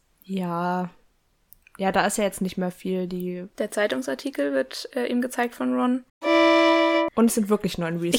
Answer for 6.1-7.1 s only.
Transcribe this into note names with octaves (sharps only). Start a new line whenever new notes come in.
E4 D5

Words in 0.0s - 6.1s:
Ja. Ja, da ist ja jetzt nicht mehr viel. Die Der Zeitungsartikel wird äh, ihm gezeigt von Ron.